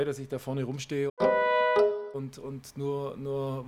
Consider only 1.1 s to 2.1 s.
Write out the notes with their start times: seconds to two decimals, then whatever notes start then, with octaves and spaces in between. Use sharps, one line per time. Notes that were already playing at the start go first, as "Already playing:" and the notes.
1.20 F3 G3 C4 B4 D#5
1.76 G#4 E5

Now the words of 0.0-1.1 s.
dass ich da vorne rumstehe